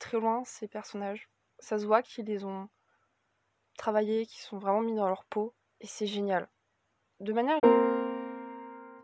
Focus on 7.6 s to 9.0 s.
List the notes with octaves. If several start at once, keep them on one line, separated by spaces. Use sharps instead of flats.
A#3 C4 A#4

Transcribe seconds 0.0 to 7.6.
très loin ces personnages. Ça se voit qu'ils les ont travaillés, qu'ils sont vraiment mis dans leur peau, et c'est génial. De manière